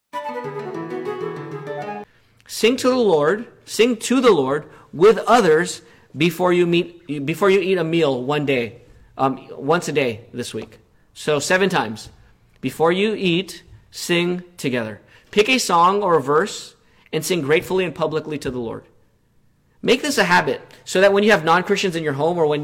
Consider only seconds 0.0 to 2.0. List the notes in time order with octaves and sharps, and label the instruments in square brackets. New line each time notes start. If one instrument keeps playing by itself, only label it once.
[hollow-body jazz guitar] D4 [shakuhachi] B5
[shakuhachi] A5
[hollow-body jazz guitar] B3
[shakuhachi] B4
[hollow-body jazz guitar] D3 [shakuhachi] G#4
[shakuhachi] G#4
[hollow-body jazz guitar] A3
[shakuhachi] F#4
[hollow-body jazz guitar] E3 [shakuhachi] E4
[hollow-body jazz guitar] B3 [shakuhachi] F#4
[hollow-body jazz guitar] F#4 [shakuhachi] G#4
[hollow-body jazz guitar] E3 [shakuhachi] A4
[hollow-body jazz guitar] D3
[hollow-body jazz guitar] D3 [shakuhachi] G#4
[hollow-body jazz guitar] D4 [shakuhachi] A4
[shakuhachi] F#5
[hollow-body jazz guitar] G#3 [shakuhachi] G#5